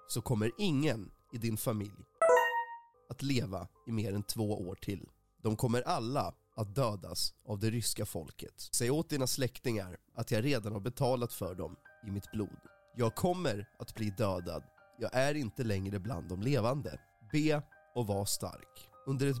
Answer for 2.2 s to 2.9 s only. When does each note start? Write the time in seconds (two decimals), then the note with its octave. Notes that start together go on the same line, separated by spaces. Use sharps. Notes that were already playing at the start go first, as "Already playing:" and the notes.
2.22 E5
2.29 B4
2.37 A#5